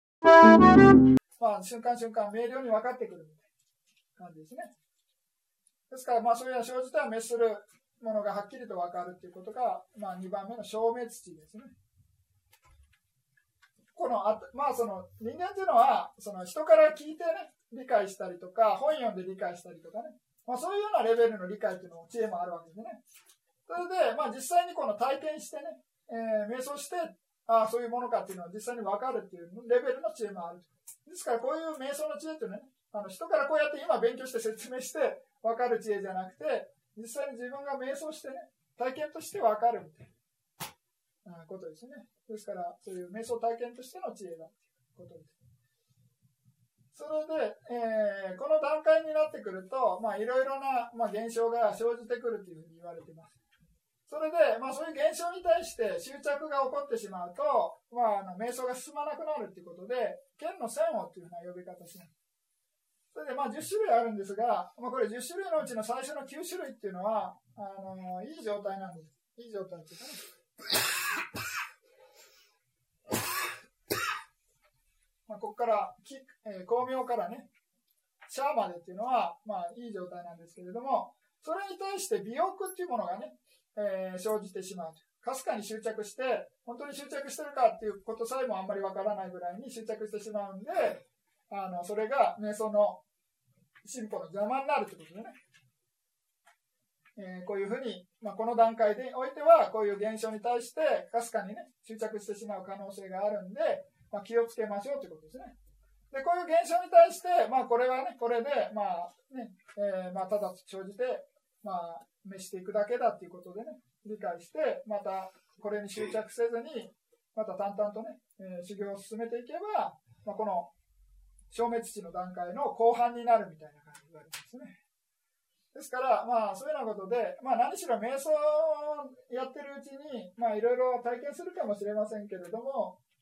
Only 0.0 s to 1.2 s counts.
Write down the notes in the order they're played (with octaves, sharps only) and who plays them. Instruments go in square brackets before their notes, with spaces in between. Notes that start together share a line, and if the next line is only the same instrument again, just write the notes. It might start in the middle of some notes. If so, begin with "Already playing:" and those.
[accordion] E4 [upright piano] G4
[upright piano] A3
[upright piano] E2 [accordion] F#4
[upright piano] C3 [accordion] G4
[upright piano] C3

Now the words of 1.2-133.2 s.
まあ、瞬間瞬間明瞭に分かってくるみたいな感じですね。ですから、まあ、そういう生じては滅する ものがはっきりと分かるということが、まあ、2番目の消滅地ですね。このあ、まあ、その人間というのは、その人から聞いてね、理解したりとか、本読んで理解したりとかね、まあ、そういうようなレベルの理解というのも知恵もあるわけですね。それで、まあ、実際にこの体験してね、えー、瞑想して、ああ、そういうものかっていうのは実際に分かるっていうレベルの知恵もある。ですから、こういう瞑想の知恵ってね、あの人からこうやって今勉強して説明して分かる知恵じゃなくて、実際に自分が瞑想してね、体験として分かるみたいなことですね。ですから、そういう瞑想体験としての知恵だということです。それで、えー、この段階になってくると、まあ、いろいろな、まあ、現象が生じてくるというふうに言われています。それで、まあ、そういう現象に対して執着が起こってしまうと、まあ、あの瞑想が進まなくなるということで、剣の線をというふうな呼び方します。それで、まあ、10種類あるんですが、まあ、これ10種類のうちの最初の9種類っていうのは、あ のいい状態なんです。いい状態っていうかね。まあ、ここから、えー、巧妙からね、シャーまでっていうのは、まあ、いい状態なんですけれども、それに対して美欲っていうものがね、えー、生じてしまう。かすかに執着して、本当に執着してるかっていうことさえもあんまりわからないぐらいに執着してしまうんで、あの、それが瞑想の進歩の邪魔になるってことでね。えー、こういうふうに、まあ、この段階でおいては、こういう現象に対して、かすかにね、執着してしまう可能性があるんで、まあ、気をつけましょうということですね。で、こういう現象に対して、まあ、これはね、これで、まあ、ね、えー、まあ、ただ生じて、まあ、召していくだけだっていうことでね、理解して、またこれに執着せずに、また淡々とね、えー、修行を進めていけば、まあ、この消滅地の段階の後半になるみたいな感じがありますね。ですから、まあ、そういうようなことで、まあ、何しろ瞑想をやってるうちに、まあ、いろいろ体験するかもしれませんけれども、